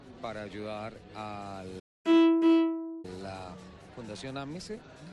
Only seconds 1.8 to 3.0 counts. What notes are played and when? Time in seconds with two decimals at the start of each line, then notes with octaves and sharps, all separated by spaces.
2.06 E4
2.42 E4